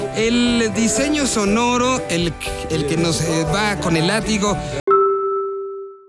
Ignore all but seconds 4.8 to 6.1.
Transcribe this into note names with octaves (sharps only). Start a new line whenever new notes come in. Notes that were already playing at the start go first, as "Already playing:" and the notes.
G4 E6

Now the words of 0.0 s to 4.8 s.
El diseño sonoro, el, el que nos eh, va con el látigo,